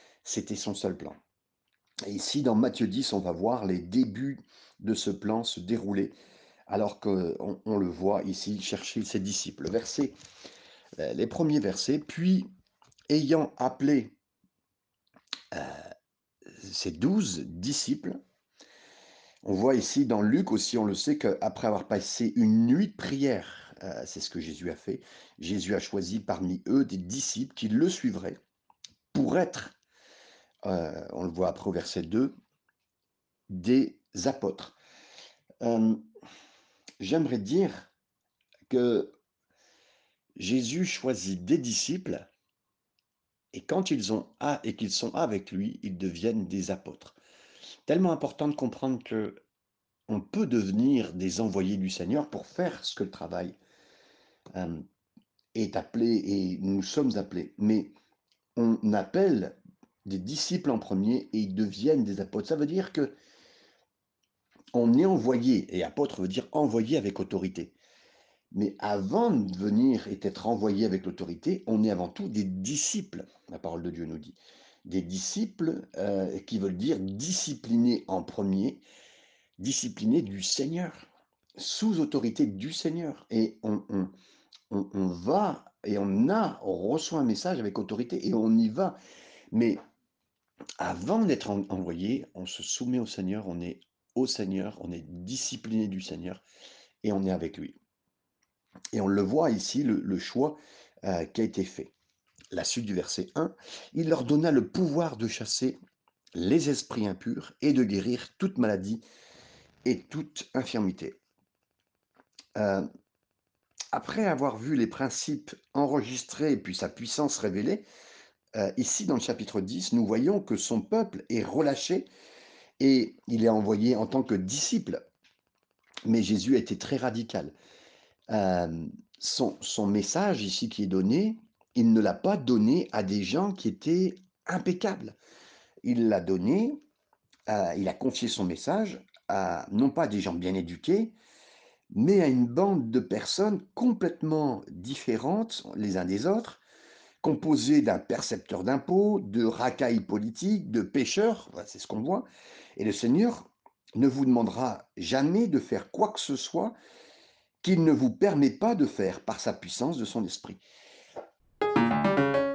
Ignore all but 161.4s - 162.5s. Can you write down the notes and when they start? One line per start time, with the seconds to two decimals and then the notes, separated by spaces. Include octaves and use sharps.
161.61 G#4
161.76 A#2
161.91 D2
162.04 G3
162.17 C#3
162.34 C#4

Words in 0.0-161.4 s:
C'était son seul plan. Et ici, dans Matthieu 10, on va voir les débuts de ce plan se dérouler, alors qu'on on le voit ici chercher ses disciples. Verset, euh, les premiers versets, puis ayant appelé euh, ses douze disciples, on voit ici dans Luc aussi, on le sait qu'après avoir passé une nuit de prière, euh, c'est ce que Jésus a fait, Jésus a choisi parmi eux des disciples qui le suivraient pour être, euh, on le voit après au verset 2, des apôtres. Euh, J'aimerais dire que Jésus choisit des disciples et quand ils ont a et qu'ils sont avec lui, ils deviennent des apôtres. Tellement important de comprendre que on peut devenir des envoyés du Seigneur pour faire ce que le travail euh, est appelé et nous sommes appelés. Mais on appelle des disciples en premier et ils deviennent des apôtres. Ça veut dire que on est envoyé, et apôtre veut dire envoyé avec autorité. Mais avant de venir et d'être envoyé avec l'autorité, on est avant tout des disciples, la parole de Dieu nous dit. Des disciples euh, qui veulent dire disciplinés en premier, disciplinés du Seigneur, sous autorité du Seigneur. Et on, va et on a, reçoit un message avec autorité et on y va. Mais avant d'être envoyé, on se soumet au Seigneur, on est au Seigneur, on est discipliné du Seigneur et on est avec lui. Et on le voit ici, le, le choix euh, qui a été fait. La suite du verset 1, il leur donna le pouvoir de chasser les esprits impurs et de guérir toute maladie et toute infirmité. Euh, après avoir vu les principes enregistrés et puis sa puissance révélée, euh, ici dans le chapitre 10, nous voyons que son peuple est relâché et il est envoyé en tant que disciple. Mais Jésus a été très radical. Euh, son, message ici qui est donné, il ne l'a pas donné à des gens qui étaient impeccables. Il l'a donné, il a confié son message à non pas des gens bien éduqués, mais à une bande de personnes complètement différentes les uns des autres, composées d'un percepteur d'impôts, de racailles politiques, de pêcheurs, c'est ce qu'on voit. Et le Seigneur ne vous demandera jamais de faire quoi que ce soit qu'il ne vous permet pas de faire par sa puissance de son esprit.